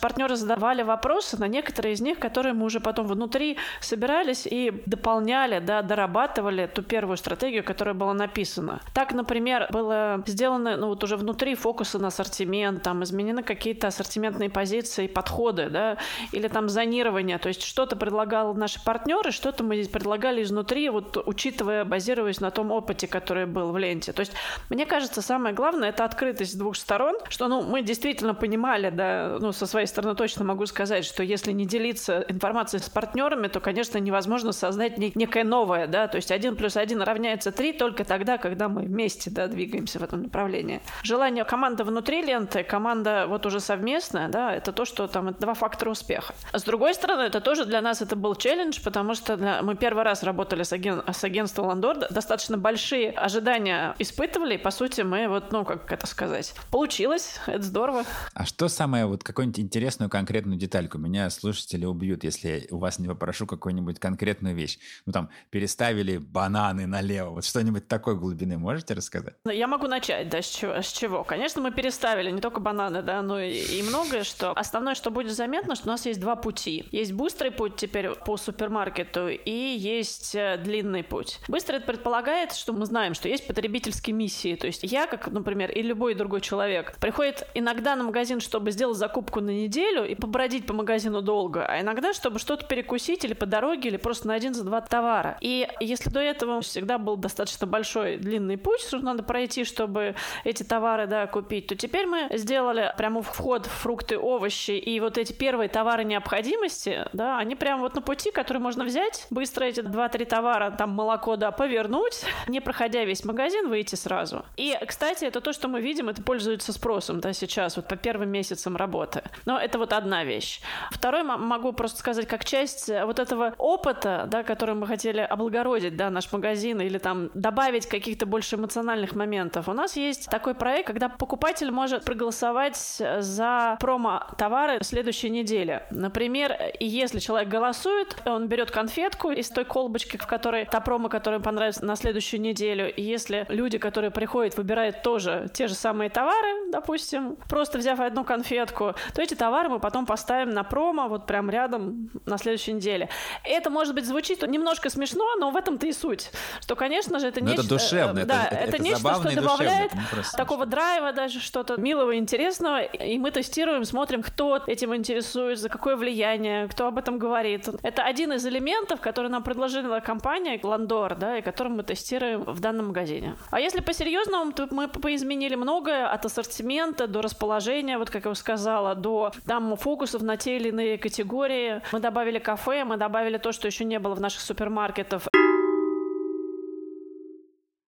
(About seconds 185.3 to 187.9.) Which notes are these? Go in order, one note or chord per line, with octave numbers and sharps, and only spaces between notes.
D#4 F#4 G4 D#6 B6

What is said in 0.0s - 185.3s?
партнеры задавали вопросы на некоторые из них, которые мы уже потом внутри собирались и дополняли, да, дорабатывали ту первую стратегию, которая была написана. Так, например, было сделано, ну вот уже внутри фокусы на ассортимент, там изменены какие-то ассортиментные позиции, подходы, да, или там зонирование, то есть что-то предлагал наши партнеры, что-то мы здесь предлагали изнутри, вот учитывая, базируясь на том опыте, который был в ленте. То есть, мне кажется, самое главное– это открытость с двух сторон, что, ну, мы действительно понимали, да, ну, со своей стороны точно могу сказать, что если не делиться информацией с партнерами, то, конечно, невозможно создать некое новое, да, то есть один плюс один равняется три только тогда, когда мы вместе, да, двигаемся в этом направлении. Желание команды внутри ленты, команда вот уже совместная, да, это то, что там это два фактора успеха. А с другой стороны, это тоже для нас это был челлендж, потому что для, мы первый раз работали с, аген, с агентством Ландор, достаточно большие ожидания испытывали, и, по сути, мы вот, ну, как это сказать, получилось, это здорово. А что самое, вот какую-нибудь интересную конкретную детальку? Меня слушатели убьют, если у вас не попрошу какую-нибудь конкретную вещь. Ну, там, переставили бананы налево, вот что-нибудь такой глубины можете рассказать? Ну, я могу начать, да, с чего? С чего? Конечно, мы переставили не только бананы, да, но и, и многое, что... Основное, что будет заметно, что у нас есть два пути. Есть быстрый путь теперь по супермаркету и есть э, длинный путь. Быстрый это предполагает, что мы знаем, что есть потребительские миссии. То есть я, как, например, и любой другой человек, приходит иногда на магазин, чтобы сделать закупку на неделю и побродить по магазину долго, а иногда, чтобы что-то перекусить или по дороге, или просто на один за два товара. И если до этого всегда был достаточно большой длинный путь, что надо пройти, чтобы эти товары, да, купить, то теперь мы сделали прямо вход в фрукты, овощи и вот эти первые товары необходимости, да, они прямо вот на пути, который можно взять, быстро эти два-три товара, там молоко, да, повернуть, не проходя весь магазин, выйти сразу. И, кстати, это то, что мы видим, это пользуется спросом, да, сейчас, вот по первым месяцам работы. Но это вот одна вещь. Второй могу просто сказать, как часть вот этого опыта, да, который мы хотели облагородить, да, наш магазин или там добавить каких-то больше эмоциональных моментов. У нас есть такой проект, когда покупатель может проголосовать за промо-товары следующей недели. Например, если человек голосует, он берет конфетку из той колбочки, в которой та промо, которая понравится на следующую неделю. И если люди, которые приходят, выбирают тоже те же самые товары, допустим, просто взяв одну конфетку, то эти товары мы потом поставим на промо вот прям рядом на следующей неделе. Это, может быть, звучит немножко смешно, но в этом-то и суть. Что, конечно же, это но нечто... Это душевно. Да, это, это, это нечто, что добавляет такого драйва, даже что-то милого интересного. И мы тестируем, смотрим, кто этим интересуется, какое влияние, кто об этом говорит. Это один из элементов, который нам предложила компания Ландор, да, и который мы тестируем в данном магазине. А если по-серьезному, то мы поизменили многое от ассортимента до расположения, вот как я уже сказала, до там фокусов на те или иные категории. Мы добавили кафе, мы добавили то, что еще не было в наших супермаркетах.